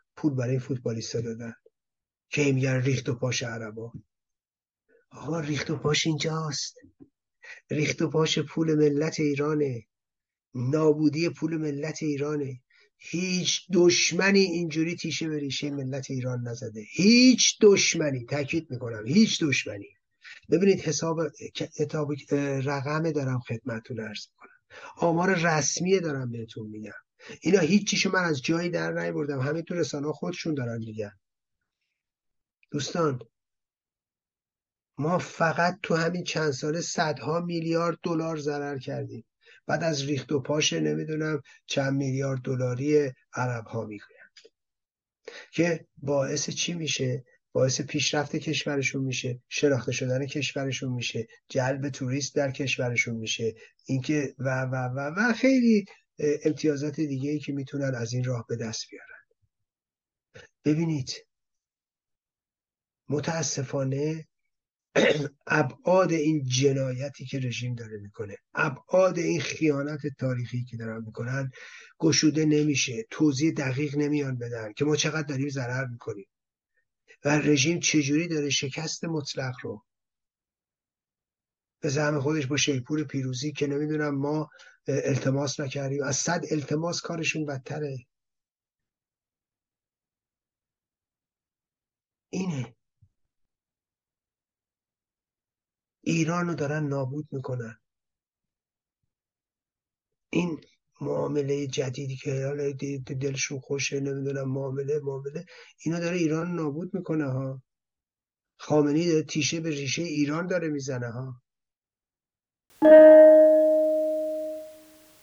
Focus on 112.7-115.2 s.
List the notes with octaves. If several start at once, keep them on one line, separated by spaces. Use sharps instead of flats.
D#4 D#5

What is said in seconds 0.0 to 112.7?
پول برای فوتبالیستا دادن که میگن ریخت و پاش عربا آقا ریخت و پاش اینجاست. ریخت و پاش پول ملت ایرانه. نابودی پول ملت ایرانه. هیچ دشمنی اینجوری تیشه به ملت ایران نزده. هیچ دشمنی. تاکید می‌کنم. هیچ دشمنی. ببینید حساب رقم دارم خدمتتون ارز می‌کنم. آمار رسمی دارم بهتون میگم. اینا هیچیشو من از جایی در بردم همین تو رسانه خودشون دارن میگن. دوستان ما فقط تو همین چند ساله صدها میلیارد دلار ضرر کردیم. بعد از ریخت و پاش نمی‌دونم چند میلیارد دلاری عرب ها می‌گویند. که باعث چی میشه؟ باعث پیشرفت کشورشون میشه شناخته شدن کشورشون میشه جلب توریست در کشورشون میشه. اینکه و و و و خیلی امتیازات دیگه ای که می‌تونن از این راه به دست بیارن. ببینید متاسفانه ابعاد این جنایتی که رژیم داره می‌کنه ابعاد این خیانت تاریخی که دارن می‌کنن گشوده نمیشه توضیح دقیق نمیان بدن که ما چقدر داریم ضرر می‌کنیم. و رژیم چجوری داره شکست مطلق رو به زعم خودش با شیپور پیروزی که نمی‌دونم ما التماس نکردیم از صد التماس کارشون بدتره. اینه. ایران رو دارن نابود می‌کنن. این معامله جدیدی که حالا دلشون خوشه نمی‌دونم معامله معامله اینا داره ایران نابود می‌کنه ها. خامنی تیشه به ریشه ایران داره می‌زنه ها.